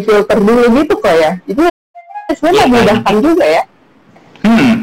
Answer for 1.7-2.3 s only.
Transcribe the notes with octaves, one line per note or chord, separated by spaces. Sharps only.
F5
G5
G#5